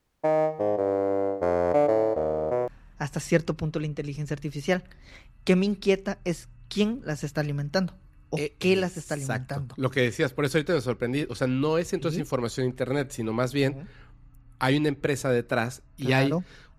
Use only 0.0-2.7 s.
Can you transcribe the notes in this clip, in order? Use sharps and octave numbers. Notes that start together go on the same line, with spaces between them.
D#3
G#2
G2
F2
D3
A2
D#2
B2